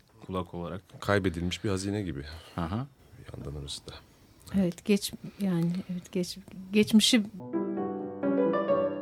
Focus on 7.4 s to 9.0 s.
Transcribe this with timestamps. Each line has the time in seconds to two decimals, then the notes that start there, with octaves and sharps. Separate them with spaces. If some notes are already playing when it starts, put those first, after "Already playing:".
Already playing: B2
7.53 G3 E4
7.77 G2 F#4
8.00 G2
8.23 G3 C#4
8.38 B4
8.46 E3
8.53 D5
8.68 G2 C#5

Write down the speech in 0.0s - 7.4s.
kulak olarak. Kaybedilmiş bir hazine gibi Aha. bir yandan orası da. Evet geç yani evet geç geçmişi